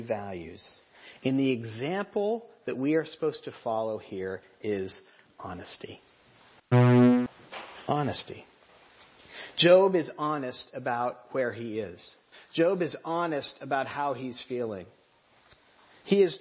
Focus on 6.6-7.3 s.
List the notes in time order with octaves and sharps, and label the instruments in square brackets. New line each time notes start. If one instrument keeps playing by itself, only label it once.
[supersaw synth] B2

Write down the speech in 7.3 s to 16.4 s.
Honesty. Job is honest about where he is. Job is honest about how he's feeling. He is